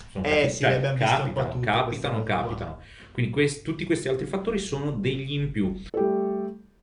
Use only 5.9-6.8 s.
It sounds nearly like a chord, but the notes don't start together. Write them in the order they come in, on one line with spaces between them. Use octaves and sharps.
A4 G4 G3 A3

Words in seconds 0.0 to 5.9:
Sono Eh capi- sì, cioè, capitano, capitano, qua. capitano. Quindi quest- tutti questi altri fattori sono degli in più,